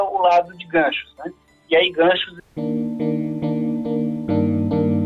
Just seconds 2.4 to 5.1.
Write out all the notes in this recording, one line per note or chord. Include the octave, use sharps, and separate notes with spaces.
D#3 A#3 D4
D#3 A#3 D4
D#3 A#3 D4
D#3 A#3 D4
G2 D#3 A#3 D4
G2 D#3 A#3 D4